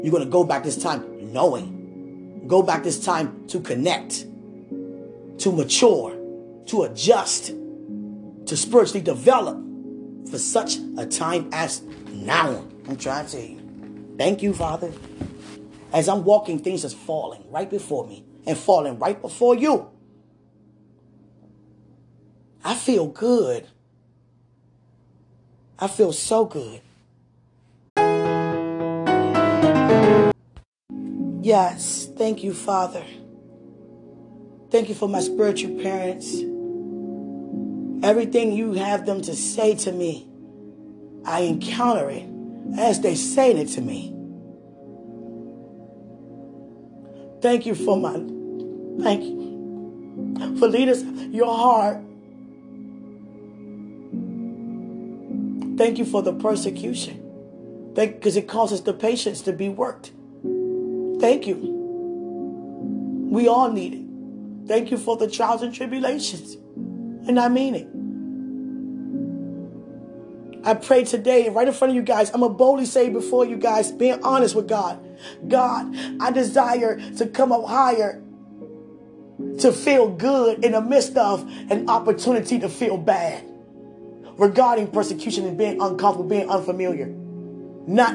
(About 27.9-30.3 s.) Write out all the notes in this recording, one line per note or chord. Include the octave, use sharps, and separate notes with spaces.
E3 G#4 G#5
E3
E3
E3
G#2 F#4 F#5
G#2 E4 E5
D#3 D#4 D#5
C4 C5
C3 A3 A4
G#3 G#4
E3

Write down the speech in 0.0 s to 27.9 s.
You're going to go back this time knowing. Go back this time to connect, to mature, to adjust, to spiritually develop for such a time as now. I'm trying to tell you. Thank you, Father. As I'm walking, things are falling right before me and falling right before you. I feel good. I feel so good.